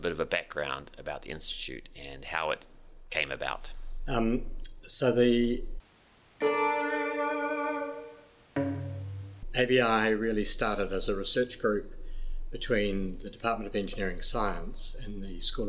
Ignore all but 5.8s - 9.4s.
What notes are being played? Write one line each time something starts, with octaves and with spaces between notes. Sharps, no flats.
D4 A4 A#4 A5
G2 C#3